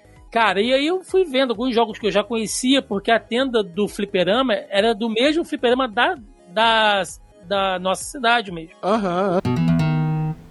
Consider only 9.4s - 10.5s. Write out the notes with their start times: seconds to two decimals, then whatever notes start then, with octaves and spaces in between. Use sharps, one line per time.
9.45 B2
9.56 E3
9.68 E2
9.79 D#3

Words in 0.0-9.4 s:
Cara, e aí eu fui vendo alguns jogos que eu já conhecia, porque a tenda do fliperama era do mesmo fliperama da, da, da nossa cidade mesmo. Aham,